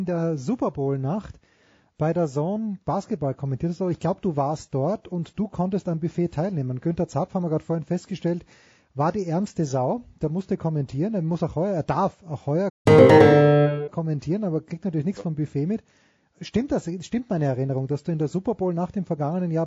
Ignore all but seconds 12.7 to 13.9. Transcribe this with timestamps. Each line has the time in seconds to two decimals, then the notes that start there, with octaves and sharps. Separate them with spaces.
12.87 D#3
12.98 C3
13.09 D#3
13.20 D3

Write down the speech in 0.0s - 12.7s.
der Super Bowl Nacht bei der Zone Basketball kommentiert hast, ich glaube, du warst dort und du konntest am Buffet teilnehmen. Günther Zapf haben wir gerade vorhin festgestellt, war die ärmste Sau, der musste kommentieren, er muss auch heuer, er darf auch heuer